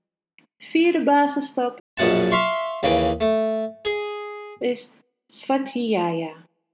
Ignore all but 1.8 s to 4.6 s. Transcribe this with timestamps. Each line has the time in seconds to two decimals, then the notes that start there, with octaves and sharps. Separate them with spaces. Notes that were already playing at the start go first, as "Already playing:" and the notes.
1.97 A#1 F#2 B2 F#5 A5
2.32 E5 F5 C6 C#6
2.83 D#2 C#3 E3 D6
3.20 A3
3.85 G#4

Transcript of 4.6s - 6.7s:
is svatiyaya,